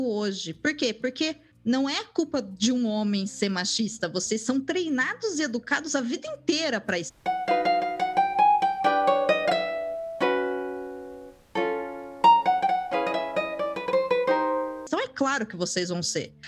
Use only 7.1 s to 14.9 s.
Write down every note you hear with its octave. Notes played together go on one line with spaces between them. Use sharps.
F#5
D#4 F#4 B4 F5
F5
F5
F#5
G5
G#5
G5
D4 G4 B4 G5
C#5
D#5
F5
E5
C#4 F#4 B4
C#4 F4 A4
A#5
F#5
G5
F#5
C#4 E4 G#4 B4 F5
D#5
E5
D#5
D5
B4
B4
C5
B4
D#4 G4 A#4 C5